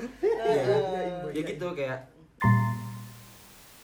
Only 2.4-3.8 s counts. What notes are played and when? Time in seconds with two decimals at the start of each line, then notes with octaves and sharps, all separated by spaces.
2.41 A#2 G3 A#5 C6 A6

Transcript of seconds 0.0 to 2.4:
Iya. Eh, Ya gitu kayak